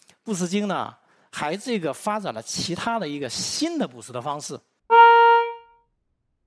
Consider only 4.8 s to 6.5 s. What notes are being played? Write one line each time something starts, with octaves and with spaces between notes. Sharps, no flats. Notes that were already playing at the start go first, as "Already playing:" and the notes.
A#4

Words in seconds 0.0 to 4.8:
布氏鲸呢，还这个发展了其他的一个新的捕食的方式，